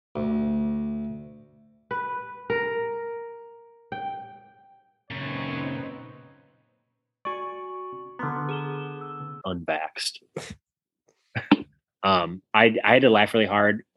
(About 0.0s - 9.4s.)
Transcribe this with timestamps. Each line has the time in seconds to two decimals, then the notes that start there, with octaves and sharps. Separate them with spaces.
0.16 D2
1.91 B4
2.50 A#4
3.92 G5
5.10 F#2 A#2 C#3 C4 D#4 B4 C#5
7.25 F#4 D5 G#5 C#6
8.19 D3 B3 A#5 C6 F6
8.49 G#4 E7 G7
9.01 E6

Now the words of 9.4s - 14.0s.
unvaxxed. Um, I I had to laugh really hard.